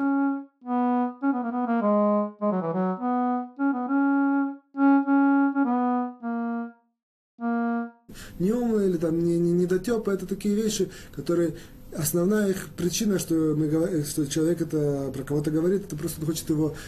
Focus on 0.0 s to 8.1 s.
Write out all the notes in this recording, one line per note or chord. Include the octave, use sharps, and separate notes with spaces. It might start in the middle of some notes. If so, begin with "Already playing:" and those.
Already playing: C#4
B3
C#4
B3
A#3
B3
A#3
G#3
G#3
F#3
E3
F#3
B3
C#4
B3
C#4
C#4
C#4
C#4
B3
A#3
A#3